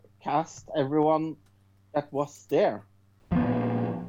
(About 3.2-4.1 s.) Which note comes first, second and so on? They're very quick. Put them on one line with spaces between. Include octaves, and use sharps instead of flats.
F3 B3 A#2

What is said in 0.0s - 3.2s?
cast everyone that was there.